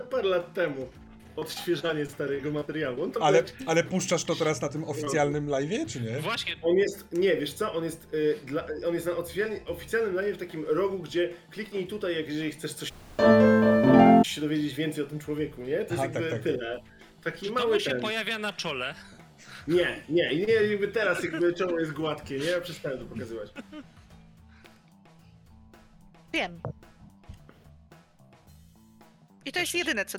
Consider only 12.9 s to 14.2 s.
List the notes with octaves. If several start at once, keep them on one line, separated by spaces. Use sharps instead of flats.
A2 A3 D5
C5
D5
C3 F3 A3 D5
G5
F5